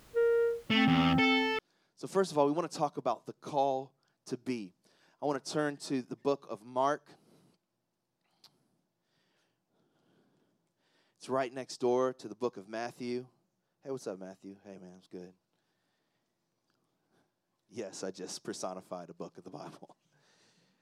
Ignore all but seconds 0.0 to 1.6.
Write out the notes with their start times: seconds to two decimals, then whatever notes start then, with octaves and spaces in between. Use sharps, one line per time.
0.16 A#4
0.70 A3 C4
0.88 E2
1.19 A4